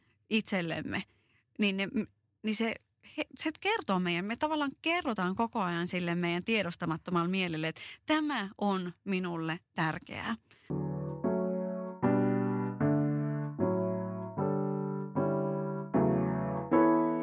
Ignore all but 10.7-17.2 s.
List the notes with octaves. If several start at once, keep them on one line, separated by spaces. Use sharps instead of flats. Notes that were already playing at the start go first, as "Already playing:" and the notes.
Already playing: E2 D3 F#3
F#3 A3 C#4
B2 G3 D4
D3 A3 D4
A2 F#3 C#4 E4
D3 G3 D4 A4 C#5
D3 G3 C#4 E4
E2 C#3 F#3 A3
E3 B3 E4 A4 C#5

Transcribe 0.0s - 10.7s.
itsellemme, niin, ne, niin se he, se kertoo meidän, me tavallaan kerrotaan koko ajan sille meidän tiedostamattomalle mielelle, että tämä on minulle tärkeää.